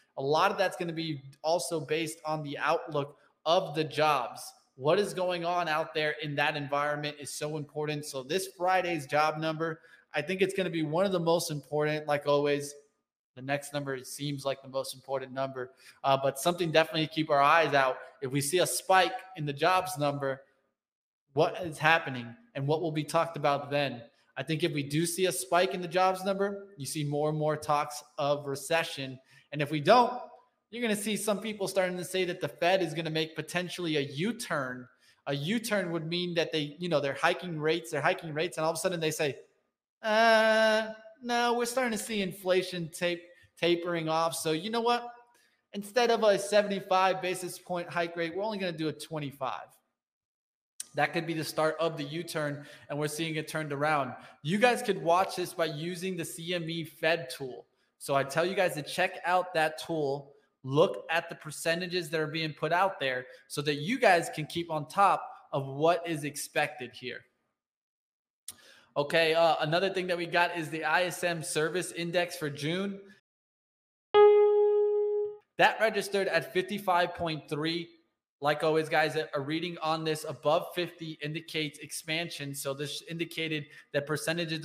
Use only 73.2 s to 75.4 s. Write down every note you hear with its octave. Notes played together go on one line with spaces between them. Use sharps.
G#4